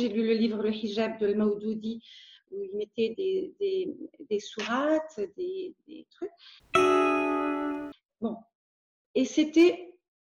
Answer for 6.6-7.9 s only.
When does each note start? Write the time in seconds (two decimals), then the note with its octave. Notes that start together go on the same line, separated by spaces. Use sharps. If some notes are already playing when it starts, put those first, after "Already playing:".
6.75 D4 F#4 G#4 E5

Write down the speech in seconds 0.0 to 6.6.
J'ai lu le livre Le Hijab de Maudoudi où il mettait des, des, des sourates, des, des trucs.